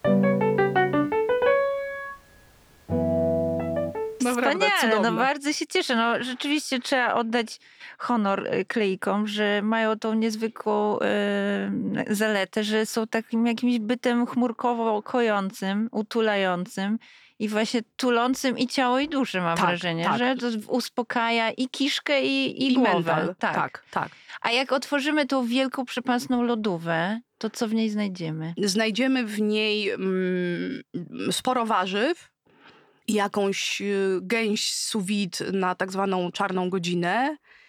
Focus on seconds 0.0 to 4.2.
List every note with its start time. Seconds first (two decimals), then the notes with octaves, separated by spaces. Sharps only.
0.04 C#3 G3 B3 D5
0.23 C#5
0.41 A4
0.58 G4
0.76 F#4
0.93 D4
1.12 A4
1.29 B4
1.42 B4
1.46 C#5
2.88 F#2 E3 B3 E4
3.60 E5
3.76 D5
3.95 A4